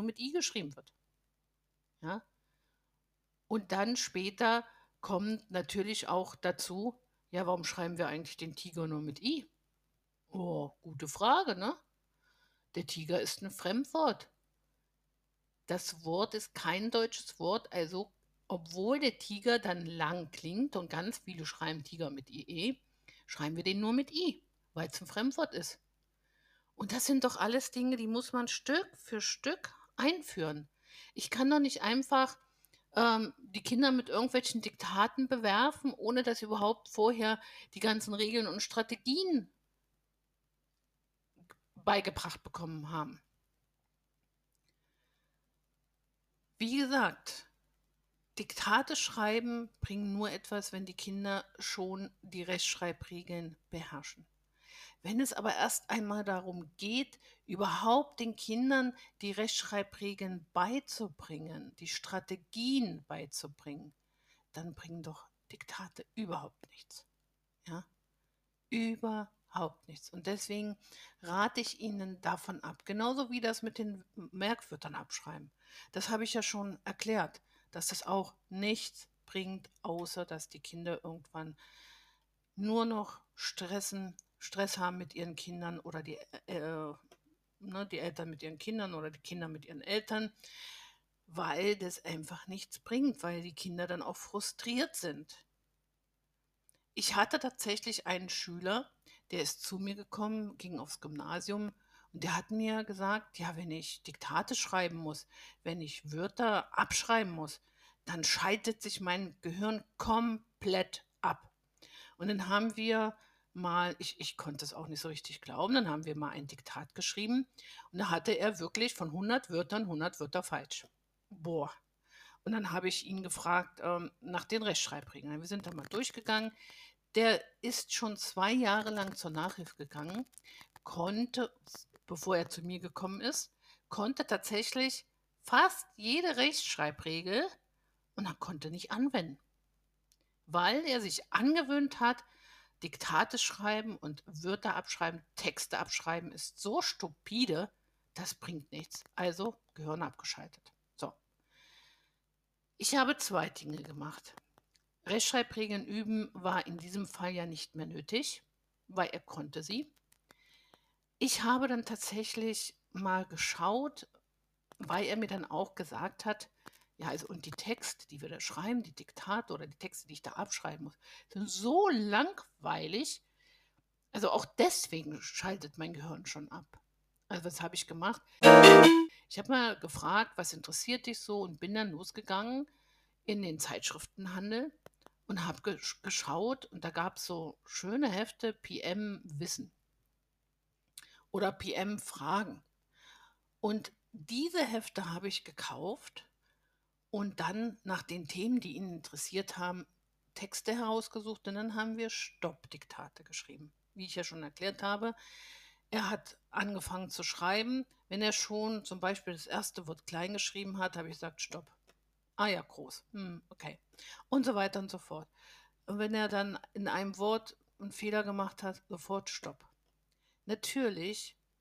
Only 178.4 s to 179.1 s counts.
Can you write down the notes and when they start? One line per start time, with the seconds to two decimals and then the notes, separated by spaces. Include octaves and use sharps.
178.43 E3 A#3 D#4 A#4 C#5
178.63 G4
178.83 E4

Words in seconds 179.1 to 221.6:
Ich habe mal gefragt, was interessiert dich so und bin dann losgegangen in den Zeitschriftenhandel und habe gesch geschaut und da gab es so schöne Hefte PM Wissen oder PM Fragen. Und diese Hefte habe ich gekauft und dann nach den Themen, die ihn interessiert haben, Texte herausgesucht und dann haben wir Stoppdiktate geschrieben. Wie ich ja schon erklärt habe, er hat angefangen zu schreiben. Wenn er schon zum Beispiel das erste Wort klein geschrieben hat, habe ich gesagt, Stopp. Ah ja, groß. Hm, okay. Und so weiter und so fort. Und wenn er dann in einem Wort einen Fehler gemacht hat, sofort Stopp. Natürlich